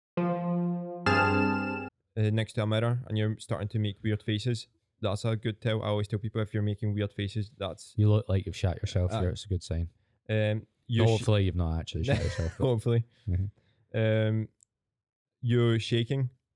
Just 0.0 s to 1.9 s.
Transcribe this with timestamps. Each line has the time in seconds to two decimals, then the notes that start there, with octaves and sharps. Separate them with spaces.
0.17 F3
1.06 G2 C4 G#4 A5 F6 E7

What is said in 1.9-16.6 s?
uh, next to a mirror and you're starting to make weird faces, that's a good tell. I always tell people if you're making weird faces, that's You look like you've shot yourself. Uh, here. It's a good sign. um, you sh- Hopefully, you've not actually shot yourself. hopefully, Mhm. um, you're shaking,